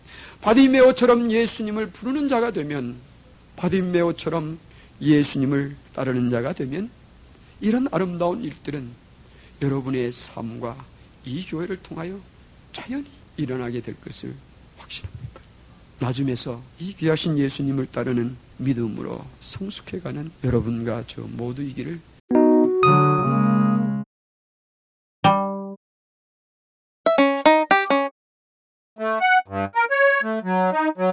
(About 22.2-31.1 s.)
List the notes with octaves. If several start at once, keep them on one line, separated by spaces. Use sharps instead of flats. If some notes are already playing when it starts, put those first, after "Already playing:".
B3 D#4 F#4
D3 F#3 D#6
C#3 G#3 A#3
G3
E5
C#4
D#4
G4
C#4
A3
F#5
G2
A#4
C#5
A3
F#3
D#4
F#3